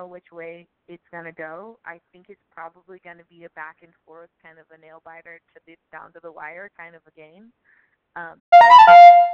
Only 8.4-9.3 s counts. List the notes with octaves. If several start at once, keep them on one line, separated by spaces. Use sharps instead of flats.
F5
A#5
B5
A5
F5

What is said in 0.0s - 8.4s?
which way it's gonna go. I think it's probably gonna be a back and forth kind of a nail biter to the down to the wire kind of a game. Um,